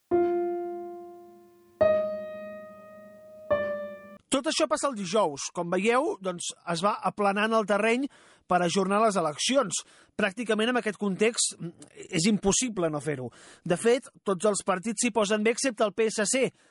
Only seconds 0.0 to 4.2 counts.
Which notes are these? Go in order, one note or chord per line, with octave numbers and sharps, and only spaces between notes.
F4
D#5
D5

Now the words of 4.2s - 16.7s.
Tot això passa el dijous. Com veieu, doncs, es va aplanant el terreny per ajornar les eleccions. Pràcticament en aquest context és impossible no fer-ho. De fet, tots els partits s'hi posen bé excepte el PSC,